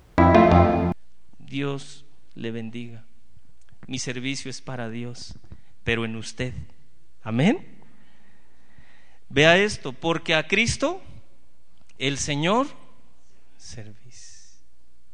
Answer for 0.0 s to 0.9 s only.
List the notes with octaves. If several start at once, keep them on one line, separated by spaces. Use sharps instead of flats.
F2 E4
A3 F4
F2 F4